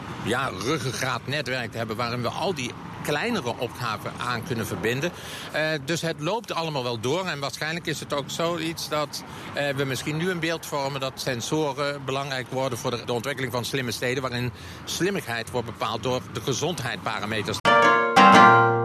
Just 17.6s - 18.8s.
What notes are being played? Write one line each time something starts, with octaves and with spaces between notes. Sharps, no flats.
A#3 D5
F4 C#5
G3 C4 C#4 F4 C5 A#5
A#2 A#3 F4 G4